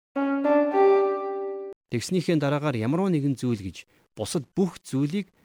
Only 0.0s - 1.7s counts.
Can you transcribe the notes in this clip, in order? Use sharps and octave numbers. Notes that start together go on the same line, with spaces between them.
C#4
D4
G4